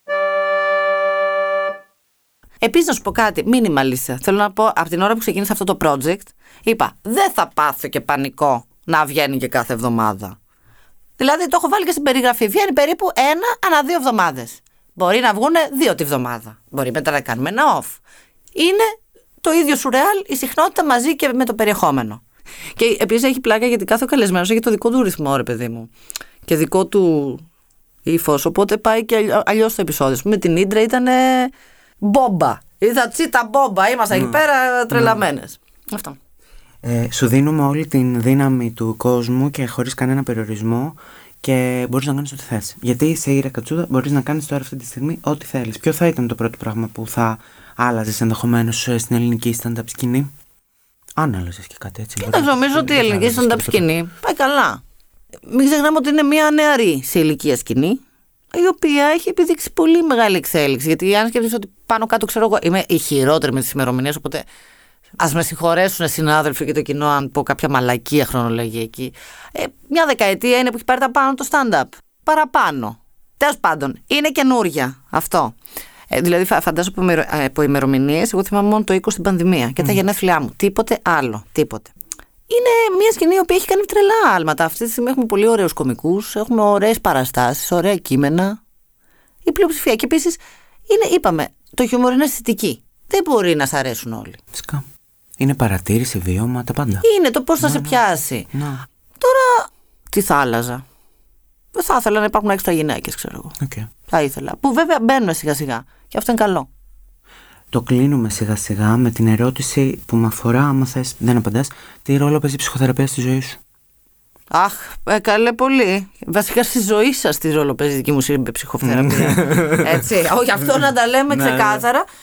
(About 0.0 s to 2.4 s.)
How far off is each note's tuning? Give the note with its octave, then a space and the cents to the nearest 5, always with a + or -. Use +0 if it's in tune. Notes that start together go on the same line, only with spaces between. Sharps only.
G3 +0 D5 -15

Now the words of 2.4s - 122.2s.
Επίσης, να σου πω κάτι, μήνυμα Θέλω να πω, από την ώρα που ξεκίνησε αυτό το project, είπα, δεν θα πάθω και πανικό να βγαίνει και κάθε εβδομάδα. Δηλαδή το έχω βάλει και στην περιγραφή. Βγαίνει περίπου ένα ανά δύο εβδομάδες. Μπορεί να βγουν δύο τη βδομάδα. Μπορεί μετά να κάνουμε ένα off. Είναι το ίδιο σουρεάλ η συχνότητα μαζί και με το περιεχόμενο. Και επίσης έχει πλάκα γιατί κάθε καλεσμένος έχει το δικό του ρυθμό, ρε παιδί μου. Και δικό του ύφος. Οπότε πάει και αλλιώς το επεισόδιο. Με την ίντρα ήταν μπόμπα. Είδα τσίτα μπόμπα. Ήμασταν mm. εκεί πέρα τρελαμένες. Mm. Αυτό. Ε, σου δίνουμε όλη την δύναμη του κόσμου και χωρίς κανένα περιορισμό και μπορείς να κάνεις ό,τι θες. Γιατί σε Ήρα Κατσούδα μπορείς να κάνεις τώρα αυτή τη στιγμή ό,τι θέλεις. Ποιο θα ήταν το πρώτο πράγμα που θα άλλαζες ενδεχομένως ε, στην ελληνική stand-up σκηνή; Αν άλλαζες και κάτι έτσι. Κοίτας, νομίζω ότι η ελληνική stand-up σκηνή πάει καλά. Μην ξεχνάμε ότι είναι μια νεαρή σε ηλικία σκηνή, η οποία έχει επιδείξει πολύ μεγάλη εξέλιξη. Γιατί αν σκεφτεί ότι πάνω κάτω ξέρω εγώ είμαι η χειρότερη με τις ημερομηνίες, οπότε Α με συγχωρέσουν οι συνάδελφοι και το κοινό αν πω κάποια μαλακία χρονολογική. Ε, μια δεκαετία είναι που έχει πάρει τα πάνω το stand-up. Παραπάνω. Τέλος πάντων, είναι καινούρια αυτό. Ε, δηλαδή, φαντάζομαι από, ε, από ημερομηνίες, εγώ θυμάμαι μόνο το 20 στην πανδημία και τα γενέθλιά μου. Τίποτε άλλο. Τίποτε. Είναι μια σκηνή η οποία έχει κάνει τρελά άλματα. Αυτή τη στιγμή έχουμε πολύ ωραίους κομικούς, έχουμε ωραίες παραστάσεις, ωραία κείμενα. Η πλειοψηφία. Και επίσης, είπαμε, το χιούμορ είναι αισθητική. Δεν μπορεί να σ' αρέσουν όλοι. Φυσικά. Είναι παρατήρηση, βίωμα, τα πάντα. Είναι το πώς θα σε πιάσει. Τώρα, τι θα άλλαζα. Δεν θα ήθελα να υπάρχουν έξτρα γυναίκες, ξέρω εγώ. Okay. Θα ήθελα. Που βέβαια μπαίνουν σιγά σιγά. Και αυτό είναι καλό. Το κλείνουμε σιγά σιγά με την ερώτηση που με αφορά, άμα θες, δεν απαντάς, τι ρόλο παίζει η ψυχοθεραπεία στη ζωή σου; Αχ, ε, καλέ πολύ. Βασικά στη ζωή σας τι ρόλο παίζει η δική μου ψυχοθεραπεία. Έτσι. Όχι, αυτό να τα λέμε ναι, ναι. ξεκάθαρα.